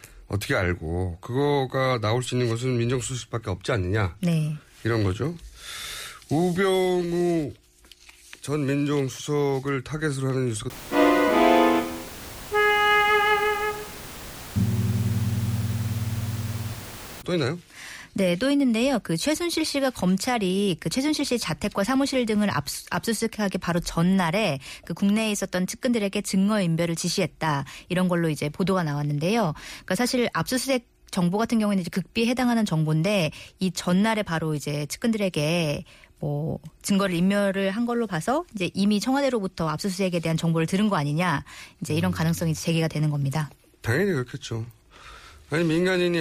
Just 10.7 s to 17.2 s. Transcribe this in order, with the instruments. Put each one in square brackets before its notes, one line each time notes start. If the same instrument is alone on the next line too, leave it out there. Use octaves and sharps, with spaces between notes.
[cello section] D4 F4 F#4 B4 C5 D#5
B3 E4 F4 G#4 A4 C5
[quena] G#4
[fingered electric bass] G2 A#2 F#3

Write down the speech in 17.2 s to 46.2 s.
또 있나요? 네, 또 있는데요. 그 최순실 씨가 검찰이 그 최순실 씨 자택과 사무실 등을 압수, 압수수색하기 바로 전날에 그 국내에 있었던 측근들에게 증거 인멸을 지시했다. 이런 걸로 이제 보도가 나왔는데요. 그러니까 사실 압수수색 정보 같은 경우에는 이제 극비에 해당하는 정보인데 이 전날에 바로 이제 측근들에게 뭐 증거를 인멸을 한 걸로 봐서 이제 이미 청와대로부터 압수수색에 대한 정보를 들은 거 아니냐. 이제 이런 가능성이 제기가 되는 겁니다. 당연히 그렇겠죠. 아니 민간인이